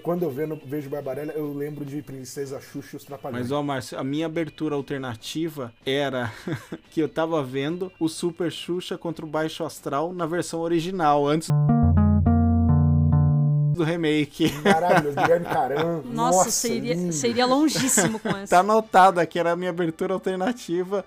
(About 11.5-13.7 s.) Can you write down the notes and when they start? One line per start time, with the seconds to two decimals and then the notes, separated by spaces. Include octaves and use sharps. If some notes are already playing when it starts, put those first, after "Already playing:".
Already playing: D3
11.69 A#3
11.83 F2
11.97 G#3
12.26 F2 A#3
12.69 D3
13.12 D3